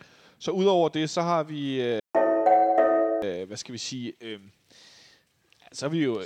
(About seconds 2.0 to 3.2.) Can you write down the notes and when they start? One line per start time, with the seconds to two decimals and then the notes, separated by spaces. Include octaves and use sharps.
2.15 E4 A4 C#5 E5 A5
2.46 C#5 F#5
2.78 E4 A4 C#5 E5